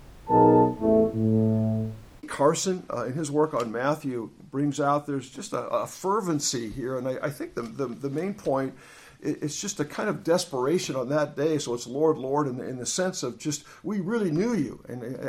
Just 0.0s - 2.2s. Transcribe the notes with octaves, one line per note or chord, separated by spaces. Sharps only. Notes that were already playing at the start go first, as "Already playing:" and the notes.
B1 B3 D#4 G#4 A#4 A5
A1 E2 E3 A3
A2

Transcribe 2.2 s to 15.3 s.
Carson, uh, in his work on Matthew, brings out there's just a, a fervency here, and I, I think the, the, the, main point it's just a kind of desperation on that day. So it's Lord, Lord, in, in the sense of just we really knew you, and